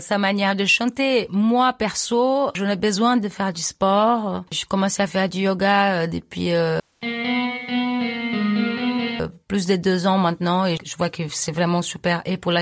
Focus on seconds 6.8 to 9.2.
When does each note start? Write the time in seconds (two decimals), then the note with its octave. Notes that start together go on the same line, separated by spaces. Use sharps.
7.03 A#3
7.24 B3
7.69 B3
8.01 A#3
8.33 G#3
8.56 A#3
8.77 B3
8.99 A#3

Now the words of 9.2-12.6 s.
plus de deux ans maintenant et je vois que c'est vraiment super et pour la